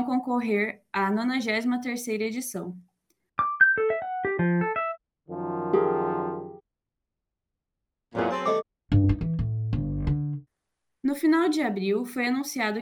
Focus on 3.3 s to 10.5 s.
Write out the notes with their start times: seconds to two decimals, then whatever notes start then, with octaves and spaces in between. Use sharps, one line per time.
3.39 D6
3.61 G6
3.78 A4
3.90 E5
4.02 F#5
4.25 G4
4.39 F3
4.61 A4
4.76 E5
5.28 F#2 D#3 F3
5.73 G4 G#4 A#4
8.15 E2 A#2 F#3 B3 G#4
8.31 C4 B4 A5
8.46 E3 G3 A3 D#5 D6
8.92 G2
9.09 D#4
9.21 E3
9.39 A2
9.73 G1
10.07 D3